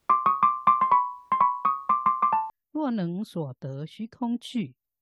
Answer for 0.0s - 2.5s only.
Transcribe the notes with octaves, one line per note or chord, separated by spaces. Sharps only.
C6 D6
C#6 D#6
C6 D6
C6 D6
C6
B5 C#6
C6
B5 C#6
C#6 D#6
C6 D6
C6 D6
C6 D6
A5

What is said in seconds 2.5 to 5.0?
若能所得虚空去。”